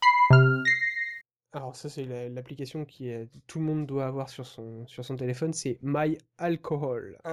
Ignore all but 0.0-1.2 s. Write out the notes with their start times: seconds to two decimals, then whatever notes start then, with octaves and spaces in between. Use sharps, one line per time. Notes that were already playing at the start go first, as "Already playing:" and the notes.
0.02 B5 C7
0.30 C3 F6
0.65 A#6 C7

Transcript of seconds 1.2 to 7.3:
Alors ça, c'est la- l'application qui est... tout le monde doit avoir sur son, sur son téléphone, c'est My Alcohol.